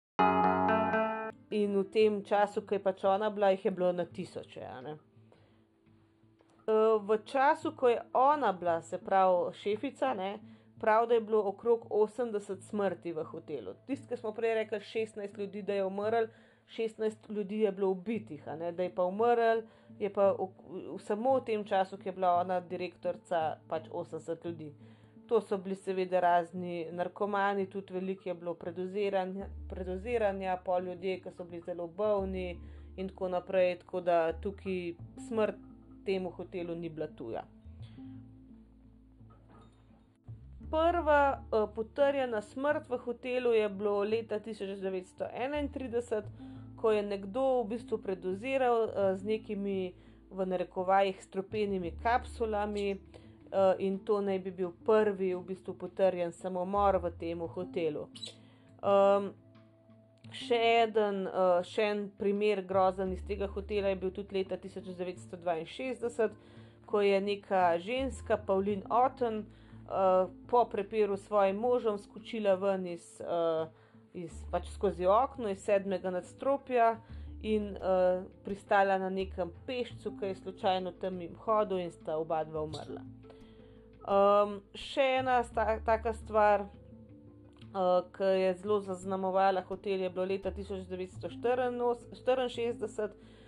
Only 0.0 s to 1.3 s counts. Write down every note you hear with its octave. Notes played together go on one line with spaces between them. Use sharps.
F#2 G#4
F#2
A3
A3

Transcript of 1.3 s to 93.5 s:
in v tem času, ko je pač ona bila, jih je bilo na tisoče. Uh, v času, ko je ona bila, se pravi, šefica, ne, prav, da je bilo okrog 80 smrti v hotelu. Tisti, ki smo prej rekli, 16 ljudi, je umrl, 16 ljudi je bilo ubitih, da je pa umrl, je pa v, v, samo v tem času, ki je bila ona direktorica, pač 80 ljudi. To so bili seveda razni narkomani, tudi veliko je bilo predoziranja, predoziranja po ljudeh, ki so bili zelo bolni in tako naprej. Tako da tukaj smrt temu hotelu ni bila tuja prva uh, potrjena smrt v hotelu je bilo leta 1931, ko je nekdo v bistvu predoziral uh, z nekimi v narekovajih stropenimi kapsulami uh, in to naj bi bil prvi v bistvu potrjen samomor v tem hotelu. Um, še, uh, še en primer grozen iz tega hotela je bil tudi leta 1962, ko je neka ženska, Pauline Otten, uh, po prepiru s svojim možem skočila ven iz, uh, iz, pač skozi okno iz sedmega nadstropja in uh, pristala na nekem pešcu, ki je slučajno tam jim hodil in sta oba dva umrla. Um, še ena sta, taka stvar, uh, ki je zelo zaznamovala hotel, je bilo leta 1964,